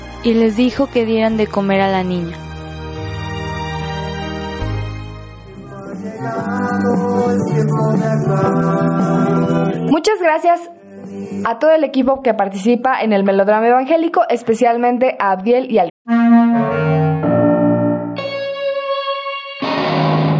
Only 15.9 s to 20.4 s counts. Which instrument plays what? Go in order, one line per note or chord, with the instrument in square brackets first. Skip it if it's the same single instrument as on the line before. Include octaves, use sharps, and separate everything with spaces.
[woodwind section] A#3
A#3
D3 F#3 A3
F#2 D#3
[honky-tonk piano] A#1
[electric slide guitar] C#5
C#4 G#4 D#5 F5 A#5
D#3 G#3 C#4 F4 F#4 C#5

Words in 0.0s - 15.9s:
y les dijo que dieran de comer a la niña. Muchas gracias a todo el equipo que participa en el melodrama evangélico, especialmente a Abdiel y al